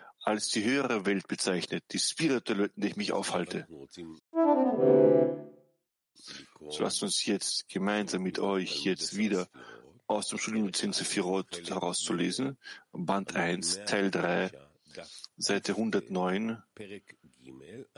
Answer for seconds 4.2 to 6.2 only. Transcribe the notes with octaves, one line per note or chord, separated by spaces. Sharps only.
E4
D4
C4
B3
D2 C3 E3 A3
B3
A3